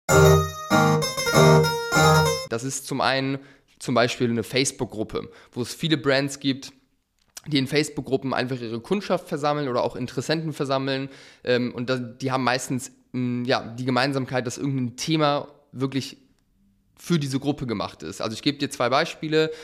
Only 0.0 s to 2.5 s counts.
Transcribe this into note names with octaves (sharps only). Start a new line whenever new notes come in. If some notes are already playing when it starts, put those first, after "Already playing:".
F2 C3 D#3 F5
D#5
G#2 D#3 A#3
C5
C5
A#4
F2 C3 D#3 A#3 D#4 C5
A#4
F2 D#3 C4 D#4 F4
G#4
A#4
C5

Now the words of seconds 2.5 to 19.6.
Das ist zum einen zum Beispiel eine Facebook-Gruppe, wo es viele Brands gibt, die in Facebook-Gruppen einfach ihre Kundschaft versammeln oder auch Interessenten versammeln. Ähm, und das, die haben meistens mh, ja, die Gemeinsamkeit, dass irgendein Thema wirklich für diese Gruppe gemacht ist. Also ich gebe dir zwei Beispiele.